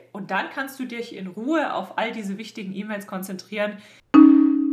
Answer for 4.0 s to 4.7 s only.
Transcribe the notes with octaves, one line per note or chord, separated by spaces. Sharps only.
C#4 D#4